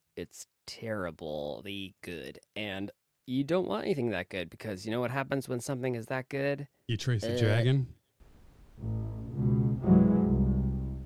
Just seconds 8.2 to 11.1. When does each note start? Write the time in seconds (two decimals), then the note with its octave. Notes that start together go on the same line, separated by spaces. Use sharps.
8.80 A1
9.34 C#2 B2
9.82 B1 G2 C3 E3 F#3 G#3
10.24 C2